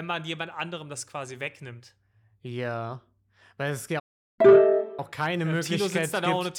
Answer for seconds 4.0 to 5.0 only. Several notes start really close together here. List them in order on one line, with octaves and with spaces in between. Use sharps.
E5 G4 A4 D#5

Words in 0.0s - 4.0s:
man jemand anderem das quasi wegnimmt. Ja. Weil es ja